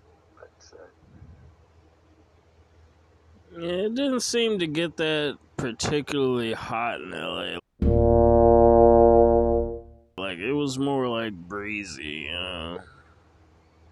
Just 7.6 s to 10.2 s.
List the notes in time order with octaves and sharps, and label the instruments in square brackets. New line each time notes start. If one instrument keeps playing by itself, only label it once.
[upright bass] D1 [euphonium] A#2